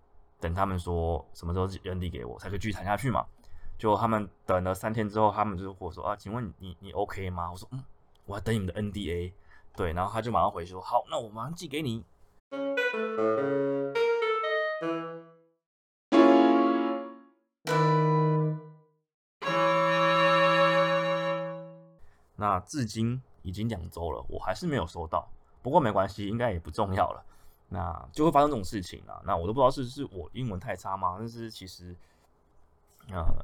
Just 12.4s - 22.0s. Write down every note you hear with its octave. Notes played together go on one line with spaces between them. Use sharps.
C#4
B4
A3
A2
C#3
A#4
A4
D#5
E3
A#3 C#4 E4 F4 G#4 C#5
D#3 E4 B4 D5
E3 C#5